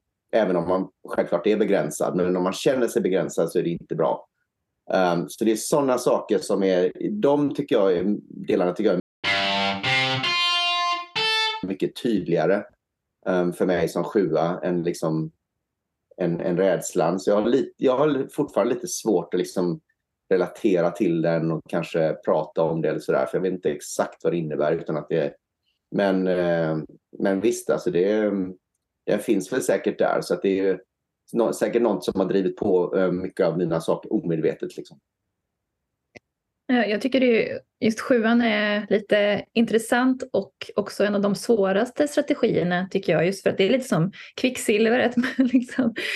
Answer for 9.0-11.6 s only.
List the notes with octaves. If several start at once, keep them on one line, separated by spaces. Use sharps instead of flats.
G2
C3
F4
A4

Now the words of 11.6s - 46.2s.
är mycket tydligare um, för mig som sjua än liksom en, en rädslan. Så jag har, lite, jag har fortfarande lite svårt att liksom relatera till den och kanske prata om det eller sådär. För jag vet inte exakt vad det innebär utan att det men, uh, men visst, alltså det, det finns väl säkert där. Så att det är säkert något som har drivit på uh, mycket av mina saker omedvetet. Liksom. Eh, jag tycker det just sjuan är lite intressant och också en av de svåraste strategierna tycker jag. Just för att det är lite som kvicksilver, att man liksom